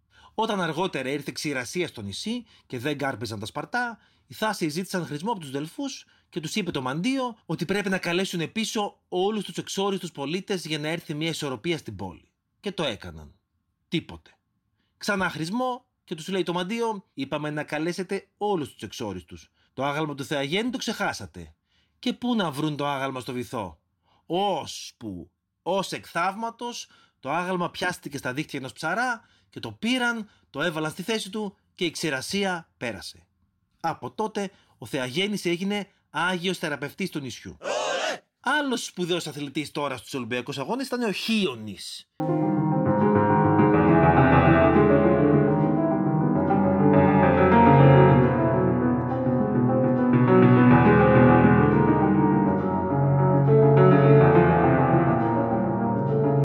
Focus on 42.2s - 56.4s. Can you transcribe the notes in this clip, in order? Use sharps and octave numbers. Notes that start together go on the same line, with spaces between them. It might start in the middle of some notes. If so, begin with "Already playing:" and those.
Already playing: D#3 C4
F4
G3
D#3
C4
G#2
G#3
G#2
D#3
G#2
G#3
E2
E3
E2
C3
E2
E3
D3
G#3
C#4
F3
D3
G#3
D#3
B3
E4
G3
D#3
B3
F#2
G3
F#2
D3
F#2
G3
F2
F#3
A#3
C#3
F2
F#3
B2
B3
E4
F#3
B2
B3
B2
C4
B2
G#3
B2
C4
B2
B3
B2
F#3
B2
B3
E2
G#3
C4
B2
E2
G#3
D3
A#3
D#4
G3
D3
A#3
F#2
F#3
F#2
C#3
F#2
F#3
C#3
A3
C#3
F#3
C#3
A3
E2
F3
E2
C3
E2
F3
A#2
A#3
C#4
G3
A#2
A#3
C#3
A3
C#3